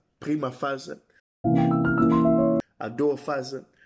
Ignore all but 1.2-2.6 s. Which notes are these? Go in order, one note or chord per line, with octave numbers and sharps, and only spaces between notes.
C3 E3 A#3 C#4 F5
G5
E6
F6
E3 A#3 C#4 E6
C6
E5
C#5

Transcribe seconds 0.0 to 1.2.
Prima fază,